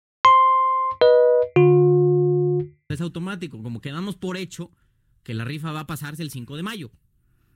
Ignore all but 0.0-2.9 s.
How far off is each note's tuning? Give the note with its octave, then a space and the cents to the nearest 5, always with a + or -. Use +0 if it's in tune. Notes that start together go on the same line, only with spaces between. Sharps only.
C5 +0 C6 +0
B4 -20 D#5 +0
D3 +0 F4 +45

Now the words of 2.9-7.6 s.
es automático, como quedamos por hecho que la rifa va a pasarse el 5 de mayo.